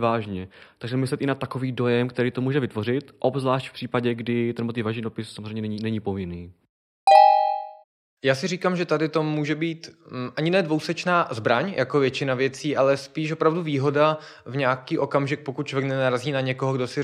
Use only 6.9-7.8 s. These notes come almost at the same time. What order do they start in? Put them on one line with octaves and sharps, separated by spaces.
G5 D#5 G#5